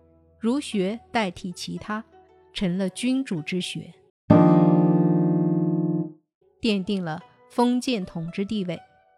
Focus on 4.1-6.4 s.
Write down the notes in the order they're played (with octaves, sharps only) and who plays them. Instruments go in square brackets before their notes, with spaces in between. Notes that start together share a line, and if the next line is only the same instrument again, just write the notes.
[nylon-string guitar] D#3 F3 G3 A#3 D4